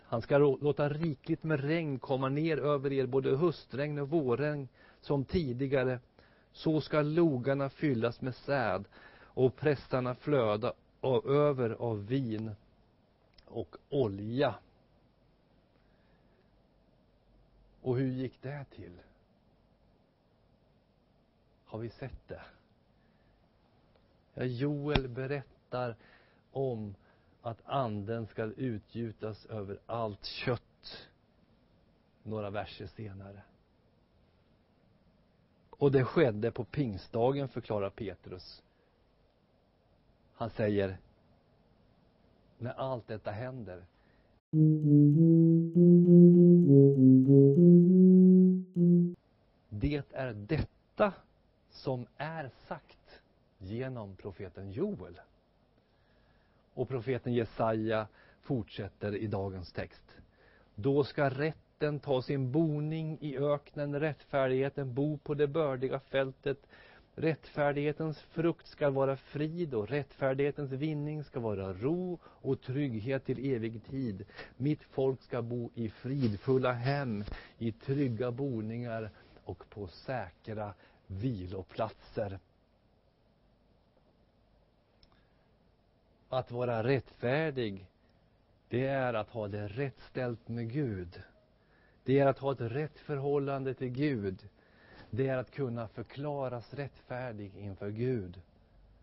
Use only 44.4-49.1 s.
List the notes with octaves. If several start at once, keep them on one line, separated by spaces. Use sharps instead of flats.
D#3
D3
E3
F3
F3
F3
C#3
C3
C#3
F3
F#3
F3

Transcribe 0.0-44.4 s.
Han ska låta rikligt med regn komma ner över er, både höstregn och vårregn, som tidigare. Så ska logarna fyllas med säd och prästarna flöda av, över av vin och olja. Och hur gick det till? Har vi sett det? Ja, Joel berättar om att anden ska utgjutas över allt kött några verser senare. Och det skedde på pingstdagen, förklarar Petrus. Han säger, när allt detta händer,